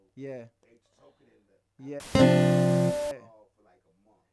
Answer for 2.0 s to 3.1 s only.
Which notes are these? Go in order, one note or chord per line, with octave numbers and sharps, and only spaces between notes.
C4
C3 F3 D4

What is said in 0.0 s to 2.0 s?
Yeah, They soak it in the Yeah.